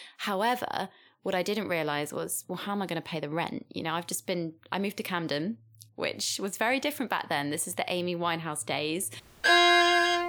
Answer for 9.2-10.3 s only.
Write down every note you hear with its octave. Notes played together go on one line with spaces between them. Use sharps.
F4 G6 G#6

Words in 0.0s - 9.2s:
However, what I didn't realize was, well, how am I going to pay the rent? You know, I've just been, I moved to Camden which was very different back then. This is the Amy Winehouse days.